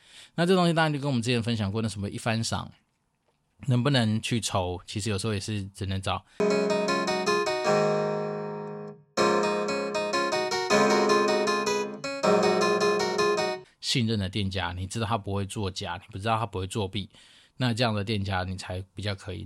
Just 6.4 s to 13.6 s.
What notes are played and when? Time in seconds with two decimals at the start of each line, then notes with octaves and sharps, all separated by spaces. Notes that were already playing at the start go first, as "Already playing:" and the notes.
Already playing: F#2 C#3 G#3 B3
6.51 C#4
6.70 D#4
6.88 C#4 F4
7.08 D#4 F#4
7.27 F4 G#4
7.46 D#4 F#4
7.65 G#2 D#3 A#3
9.17 G#2 F3 A#3 C#4 F4
9.43 D#4
9.69 C#4
9.95 D#4
10.13 C#4 F4
10.32 D#4 F#4
10.51 F#4 A#4
10.70 F2 C#3 F3 G#3 B3 F4 G#4
10.90 F#4 A#4
11.09 F4 G#4
11.28 D#4 F#4
11.47 F4 G#4
11.67 G#4 B4
12.04 C#4
12.23 A#1 G#2 F#3 D#4
12.43 D#4 F#4
12.61 F4 G#4
12.81 F4 G#4
13.00 F#4 A#4
13.19 F4 G#4
13.37 D#4 F#4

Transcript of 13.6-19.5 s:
信任的店家，你知道他不会作假，你不知道他不会作弊，那这样的店家你才比较可以。